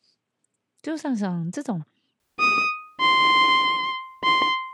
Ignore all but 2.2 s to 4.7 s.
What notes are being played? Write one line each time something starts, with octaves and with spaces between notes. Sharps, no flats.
D#6
C6
C6